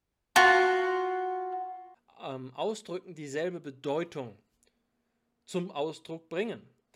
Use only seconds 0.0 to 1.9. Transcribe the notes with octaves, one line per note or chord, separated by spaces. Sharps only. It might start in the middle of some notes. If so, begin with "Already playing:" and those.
F4 F#4 F#5